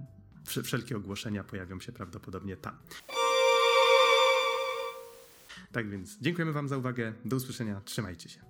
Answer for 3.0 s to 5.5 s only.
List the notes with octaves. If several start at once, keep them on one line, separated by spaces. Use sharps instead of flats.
A#4 C5 D6